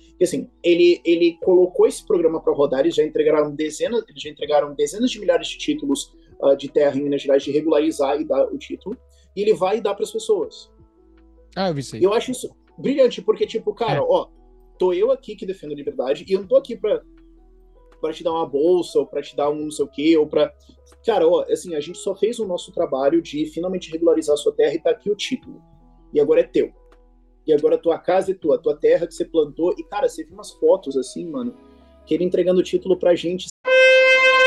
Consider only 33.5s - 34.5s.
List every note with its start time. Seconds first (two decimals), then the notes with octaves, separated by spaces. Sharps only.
33.68 C5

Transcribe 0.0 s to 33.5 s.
que assim, ele, ele colocou esse programa para rodar, eles já entregaram dezenas, eles já entregaram dezenas de milhares de títulos uh, de terra em Minas Gerais de regularizar e dar o título, e ele vai e dá para as pessoas. Ah, eu vi isso eu acho isso brilhante, porque tipo, cara, é. ó, tô eu aqui que defendo a liberdade, e eu não tô aqui para para te dar uma bolsa, ou para te dar um não sei o quê, ou para. Cara, ó, assim, a gente só fez o nosso trabalho de finalmente regularizar a sua terra e tá aqui o título. E agora é teu. E agora a tua casa é tua, a tua terra que você plantou. E, cara, você viu umas fotos assim, mano, que ele entregando o título pra gente.